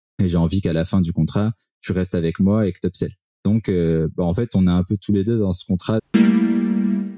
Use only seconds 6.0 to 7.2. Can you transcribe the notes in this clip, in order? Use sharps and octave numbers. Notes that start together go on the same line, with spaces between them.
G3 A3 A#3 E4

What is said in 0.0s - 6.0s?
Et j'ai envie qu'à la fin du contrat, tu restes avec moi et que t'upsell. Donc, euh, bah, en fait, on est un peu tous les deux dans ce contrat